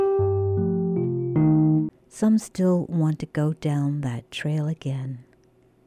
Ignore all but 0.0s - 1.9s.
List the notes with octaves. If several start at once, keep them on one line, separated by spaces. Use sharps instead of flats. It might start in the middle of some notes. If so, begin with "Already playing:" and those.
Already playing: G4
G2
F3 A3
C3 F4
D#3 A3 D#4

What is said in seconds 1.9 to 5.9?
some still want to go down that trail again.